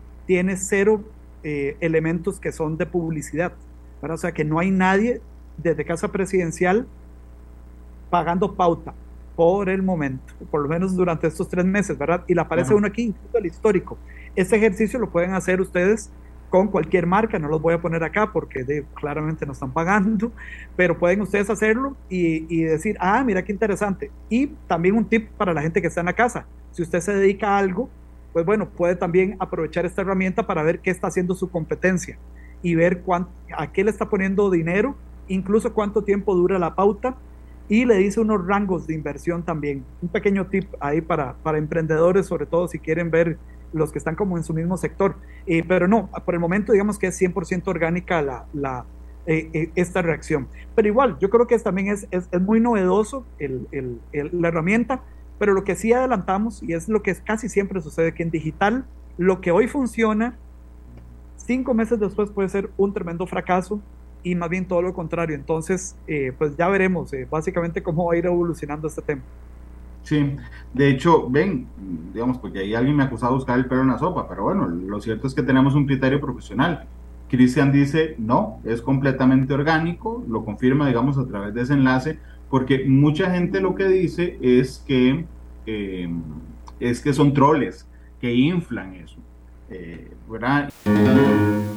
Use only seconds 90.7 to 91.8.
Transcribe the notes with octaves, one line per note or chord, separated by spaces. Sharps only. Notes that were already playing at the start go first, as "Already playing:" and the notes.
G#2
G#3
C3
C#3
G#2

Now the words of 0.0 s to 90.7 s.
tiene cero eh, elementos que son de publicidad. ¿verdad? O sea que no hay nadie desde Casa Presidencial pagando pauta por el momento, por lo menos durante estos tres meses, ¿verdad? Y le aparece uno aquí, incluso el histórico. Este ejercicio lo pueden hacer ustedes con cualquier marca, no los voy a poner acá porque de, claramente no están pagando, pero pueden ustedes hacerlo y, y, decir, ah, mira qué interesante. Y también un tip para la gente que está en la casa, si usted se dedica a algo, pues bueno, puede también aprovechar esta herramienta para ver qué está haciendo su competencia y ver cuánto, a qué le está poniendo dinero, incluso cuánto tiempo dura la pauta y le dice unos rangos de inversión también. Un pequeño tip ahí para, para emprendedores, sobre todo si quieren ver los que están como en su mismo sector. Eh, pero no, por el momento digamos que es 100% orgánica la, la eh, eh, esta reacción. Pero igual, yo creo que también es, es, es muy novedoso el, el, la herramienta, pero lo que sí adelantamos, y es lo que casi siempre sucede, que en digital lo que hoy funciona, cinco meses después puede ser un tremendo fracaso y más bien todo lo contrario. Entonces, eh, pues ya veremos eh, básicamente cómo va a ir evolucionando este tema. Sí, de hecho, ven, digamos, porque ahí alguien me ha acusado de buscar el pelo en la sopa, pero bueno, lo cierto es que tenemos un criterio profesional. Cristian dice, no, es completamente orgánico, lo confirma, digamos, a través de ese enlace, porque mucha gente lo que dice es que, eh, es que son troles, que inflan eso, eh, ¿verdad?